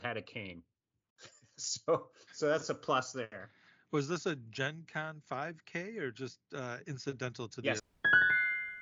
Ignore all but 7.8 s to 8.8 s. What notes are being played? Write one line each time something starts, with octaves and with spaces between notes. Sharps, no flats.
G#6
F#6
A6
C7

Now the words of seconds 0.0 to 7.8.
had a cane. so so that's a plus there. Was this a Gen Con 5K or just uh, incidental to the Yes.